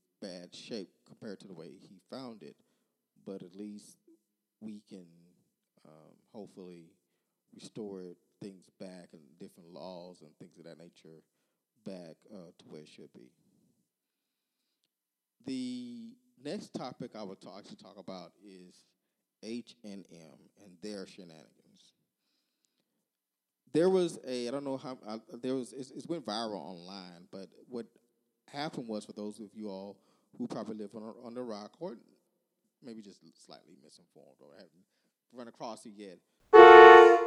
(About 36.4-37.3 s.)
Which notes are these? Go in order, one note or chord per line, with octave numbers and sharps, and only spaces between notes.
F4 F#4 A4 A#4